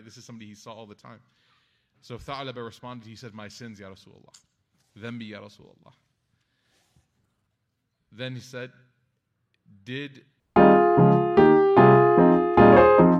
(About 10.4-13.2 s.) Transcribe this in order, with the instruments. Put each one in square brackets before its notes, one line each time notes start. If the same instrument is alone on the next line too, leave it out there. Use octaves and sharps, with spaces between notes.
[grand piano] D#3 G3 C4 D#4 F4 G#4
C#3 F3 G#3
D#3 A#3 D#4 G4
C3 G3 C4 F4 G#4
F3 C4 D#4
A#2 G3 C4 D#4 F4 G#4
C#5
G#4 C5
F3 C4 D#4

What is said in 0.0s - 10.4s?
This is somebody he saw all the time. So Tha'laba responded, he said, My sins, Ya Rasulullah. Dhanbi, Ya Rasulullah. Then he said, Did